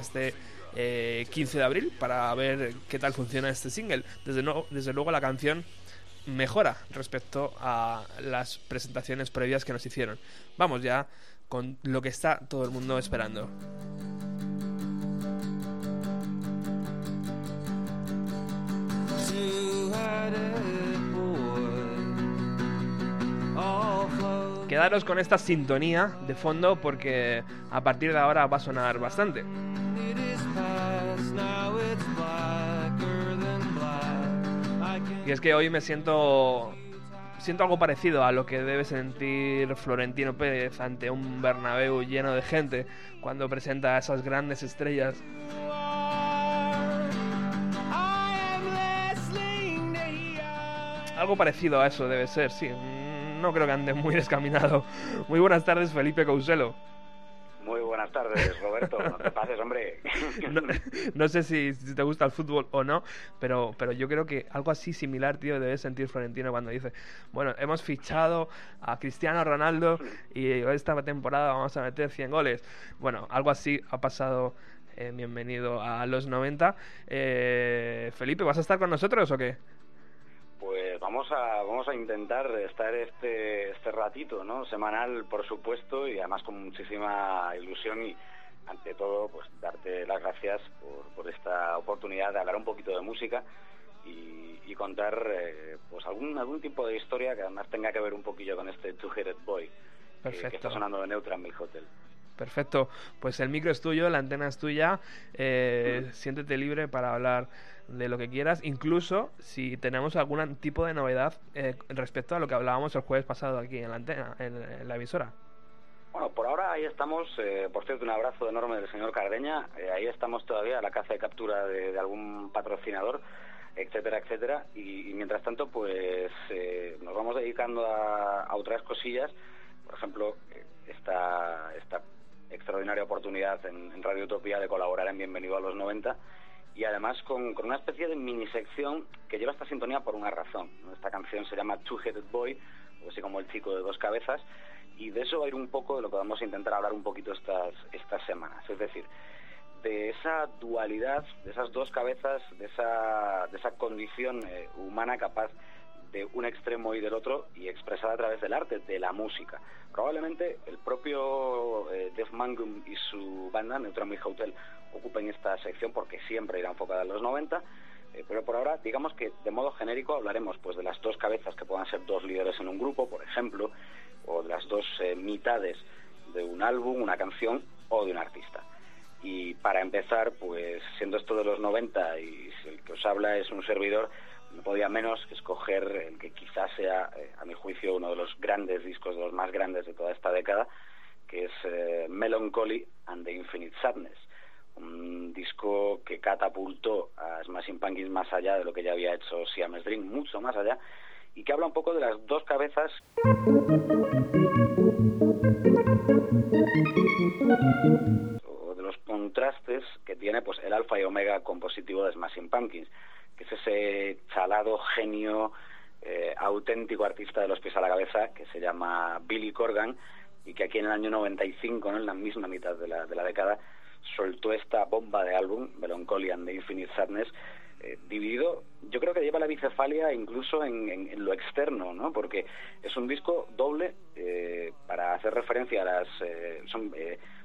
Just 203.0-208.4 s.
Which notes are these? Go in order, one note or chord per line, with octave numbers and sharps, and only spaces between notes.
A#4
A2 C5
A3 C#4
D#3 D#5
A3 D#4 D#5
C#5
C3 D#5
D#3 F#3 C#5
A#2
F#3 A3
A2
A3 D#4
A2 C5
F#3 A3 C4 A#4
A#4
A2 C5
A3 C#4 C#5
A#2
A3 D#4 A#5
A#5
D#3 C6
D#6
F#3 A3 C#6
C#6
F3
A#3 C#4
F#5
C3 F5
D#3 A#3
A2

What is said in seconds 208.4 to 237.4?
o de los contrastes que tiene pues el alfa y omega compositivo de Smashing Pumpkins, que es ese chalado genio eh, auténtico artista de los pies a la cabeza que se llama Billy Corgan y que aquí en el año 95, ¿no? en la misma mitad de la, de la década, soltó esta bomba de álbum, Melancholy and the Infinite Sadness, eh, dividido, yo creo que lleva la bicefalia incluso en, lo externo, ¿no? Porque es un disco doble eh, para hacer referencia a las... eh, son eh,